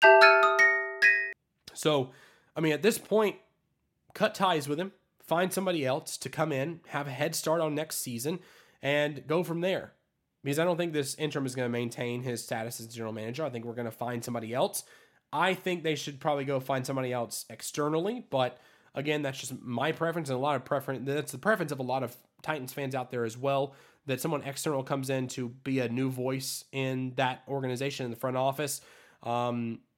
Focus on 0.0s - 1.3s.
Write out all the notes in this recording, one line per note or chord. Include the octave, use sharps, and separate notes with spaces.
G4 E5 A5 G6 F7
E6 F6 G#6 A6 C#7 D#7
D#6
A#6 C#7
G#6 A#6 B6 D#7